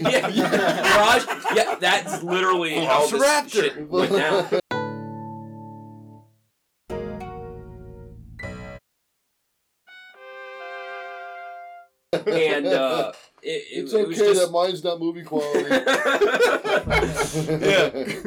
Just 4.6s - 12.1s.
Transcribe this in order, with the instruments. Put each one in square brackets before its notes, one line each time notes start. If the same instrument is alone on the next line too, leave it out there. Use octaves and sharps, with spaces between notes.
[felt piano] A2 D3 A5 [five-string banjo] B4
[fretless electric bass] D#1 A1 D#2 [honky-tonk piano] F#3 A#4 [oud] G#3 A#3
[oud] F#4
[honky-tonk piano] B1 B6
[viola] F#5
G4 C5
[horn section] F5